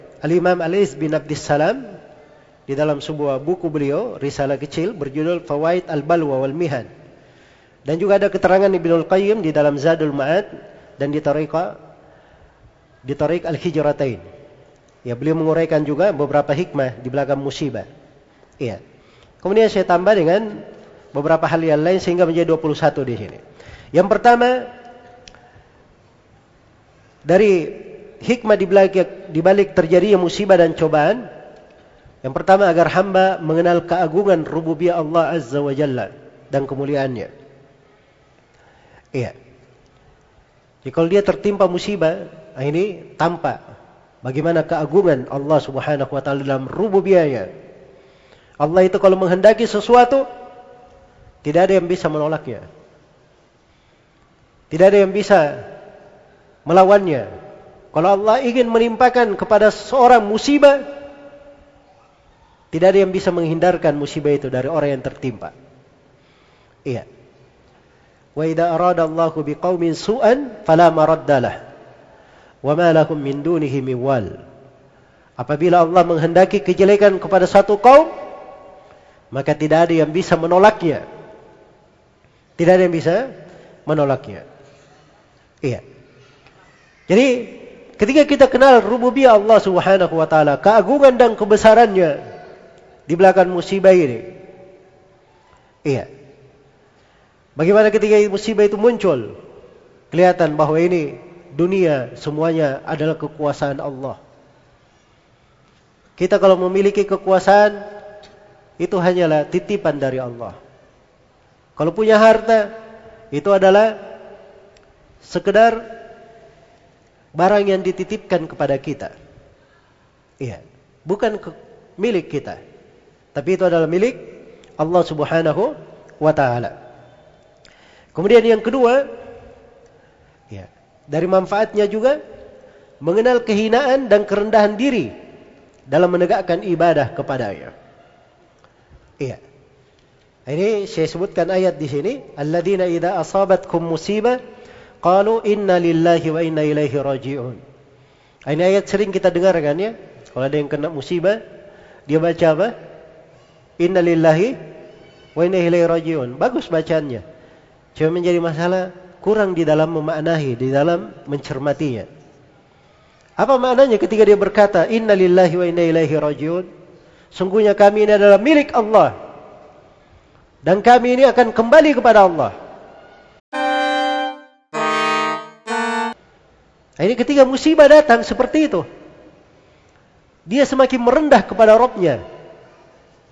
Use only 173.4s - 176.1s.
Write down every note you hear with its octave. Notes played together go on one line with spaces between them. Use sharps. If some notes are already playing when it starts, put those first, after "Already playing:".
C4 D4 G5
D#3 A3 D#4 G4
A3 A#3 F#5 A5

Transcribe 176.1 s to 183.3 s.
Ini ketika musibah datang seperti itu. Dia semakin merendah kepada Robnya.